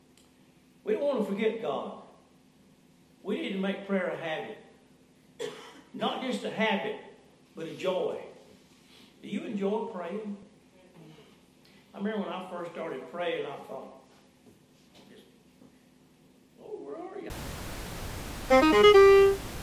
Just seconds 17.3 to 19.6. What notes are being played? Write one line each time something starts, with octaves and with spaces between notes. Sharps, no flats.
C4
D#4
G#3
G#4
G4